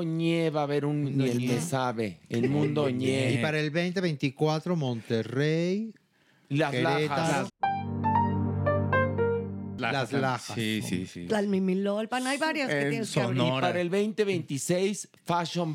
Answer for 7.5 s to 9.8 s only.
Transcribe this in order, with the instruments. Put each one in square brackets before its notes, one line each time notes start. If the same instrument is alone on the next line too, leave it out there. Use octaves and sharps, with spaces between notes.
[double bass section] G2 D3 G3 A#3 [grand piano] G5
[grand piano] A5
A#5
D5
C5
A#4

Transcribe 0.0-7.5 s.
Ñe va a haber un miel Ñe. me sabe. En Mundo Y Ñe. para el 2024, Monterrey, Las Querétaro, lajas. las